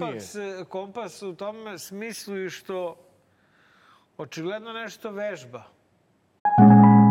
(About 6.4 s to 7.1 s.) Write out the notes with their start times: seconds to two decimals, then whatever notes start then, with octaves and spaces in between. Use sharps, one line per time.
6.45 G#5
6.58 A#2 G#3 C#4 F#5
6.70 G#5
6.83 B5